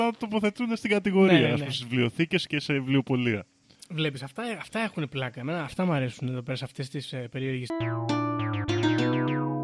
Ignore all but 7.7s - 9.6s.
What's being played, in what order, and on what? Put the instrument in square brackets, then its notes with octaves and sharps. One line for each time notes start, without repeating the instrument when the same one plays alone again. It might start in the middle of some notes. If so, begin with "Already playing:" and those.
Already playing: [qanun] E4
[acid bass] A#2
[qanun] D4
[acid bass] A2
G#2
[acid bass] G#2 [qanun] F4
[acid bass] A2
[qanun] D#4
[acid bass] A#2
[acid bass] B2 [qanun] B3
[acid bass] C3
C#3